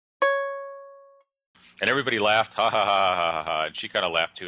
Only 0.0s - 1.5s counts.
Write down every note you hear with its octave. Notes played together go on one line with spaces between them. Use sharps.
C#5